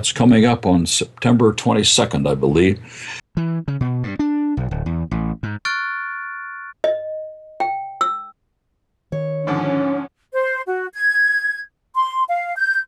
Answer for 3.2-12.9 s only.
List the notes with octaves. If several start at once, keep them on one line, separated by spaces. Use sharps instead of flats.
E3
C#3
B2
G2
D4
B1
D1
E2
A1
G#2
C#6 F6 F#6 A6 D7
D#5
G5
E6
D#3 C#5
G#2 D3 F3 C#4
C5
F#4
G#6
C6
F5
G6